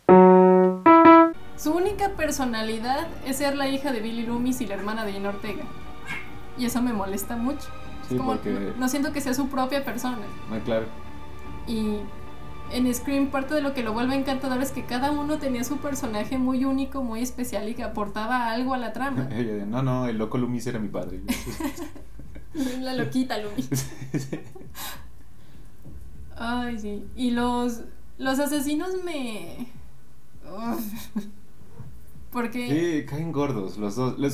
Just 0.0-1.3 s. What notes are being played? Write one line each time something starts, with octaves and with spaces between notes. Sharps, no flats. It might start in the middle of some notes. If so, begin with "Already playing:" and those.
F#3
E4
E4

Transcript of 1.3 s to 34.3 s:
su única personalidad es ser la hija de Billy Loomis y la hermana de Jenna Ortega. Y eso me molesta mucho. Sí, es como, porque- no, no siento que sea su propia persona. Ah, claro. Y en Scream parte de lo que lo vuelve encantador es que cada uno tenía su personaje muy único, muy especial y que aportaba algo a la trama. No, no, el loco Loomis era mi padre. La loquita Lumi. Ay, sí. Y los, los asesinos me... Uf. Porque... Sí, caen gordos los dos.